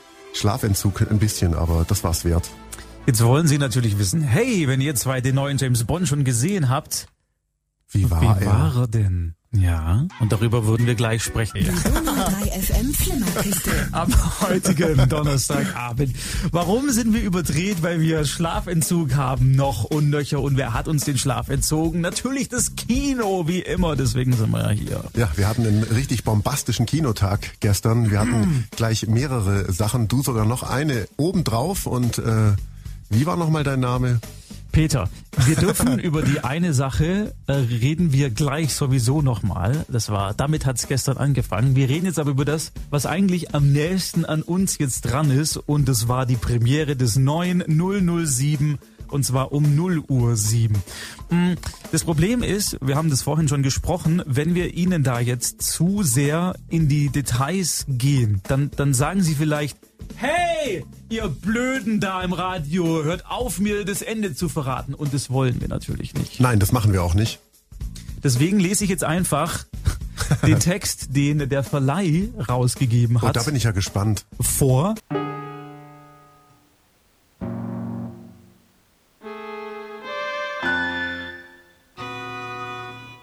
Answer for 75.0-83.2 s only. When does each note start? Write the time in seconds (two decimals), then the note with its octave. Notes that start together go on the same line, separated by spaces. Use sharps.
75.10 D3 G#4
77.41 F#2 A#2
79.22 A3 G#4
80.04 C5 D5
80.62 F2 F#6 A6
81.98 D1 A#2 C4 F#4 B4 D#6